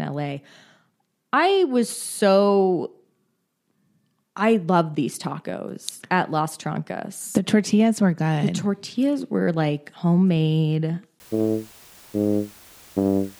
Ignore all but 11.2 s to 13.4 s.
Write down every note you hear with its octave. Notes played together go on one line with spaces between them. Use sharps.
A2
G#2
G2